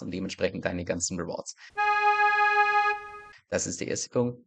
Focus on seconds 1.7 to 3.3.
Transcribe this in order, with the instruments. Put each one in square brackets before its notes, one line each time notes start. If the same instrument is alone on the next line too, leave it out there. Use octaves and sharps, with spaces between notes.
[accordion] G#4 G#5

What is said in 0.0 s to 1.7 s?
und dementsprechend deine ganzen Rewards.